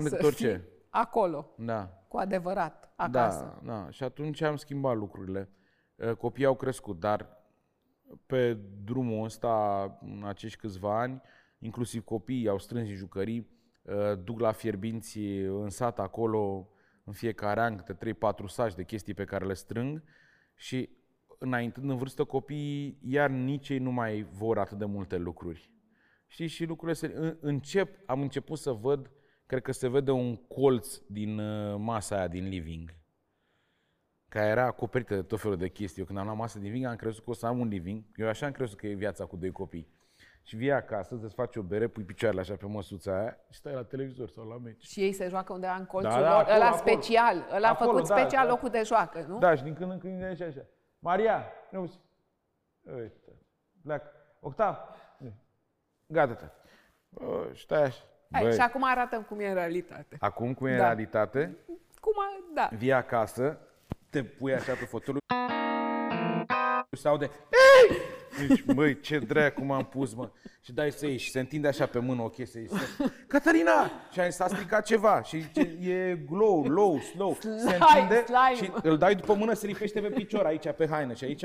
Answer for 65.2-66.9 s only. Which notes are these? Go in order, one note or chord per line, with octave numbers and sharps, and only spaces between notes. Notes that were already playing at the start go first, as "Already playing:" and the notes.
B3
A#3 C#4 D#4
E3 F3 A3 A#3
B3 B4 C5 D#5 G5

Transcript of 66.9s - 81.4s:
și se aude Ei! Deci, măi, ce dracu m-am pus, mă. Și dai să ieși și se întinde așa pe mână o chestie. Și se... Catarina! Și ai s-a stricat ceva și ce, e glow, low, slow. se Slime, întinde slime. și îl dai după mână, se lipește pe picior aici pe haină și aici